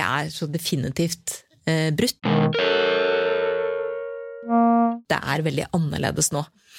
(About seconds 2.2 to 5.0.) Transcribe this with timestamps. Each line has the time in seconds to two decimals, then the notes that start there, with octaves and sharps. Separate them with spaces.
2.25 B2 D#3 G#3
2.54 A4 A#4 C#5
4.45 A#3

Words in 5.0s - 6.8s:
Det er veldig annerledes nå.